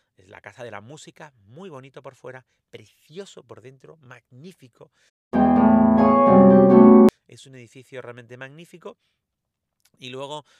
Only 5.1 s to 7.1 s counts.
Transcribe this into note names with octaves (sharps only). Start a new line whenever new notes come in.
E2 G#3 G5
A2
G#4 C#5 F5 G#5 C#6 D#6
F#2 C3 G3 G#3
G4
A3 B3 C#4 F#4 G4